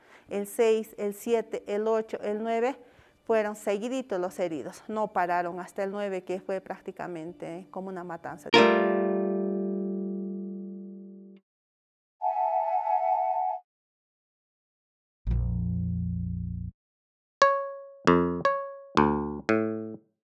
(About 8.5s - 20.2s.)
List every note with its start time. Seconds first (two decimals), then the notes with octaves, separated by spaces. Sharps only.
8.54 G3 A3 F4 A#4
12.20 E5 F#5 G#5 A5
15.27 A#1 F2
17.42 C#5
18.07 F2
18.45 C#5
18.97 D2
19.49 A2